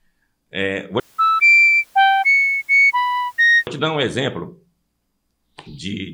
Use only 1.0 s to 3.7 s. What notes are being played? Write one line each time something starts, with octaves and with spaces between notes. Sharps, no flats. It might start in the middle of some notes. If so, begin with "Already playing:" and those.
E6
D7
G5
C#7
C#7
B5
A#6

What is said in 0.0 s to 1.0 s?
É, vou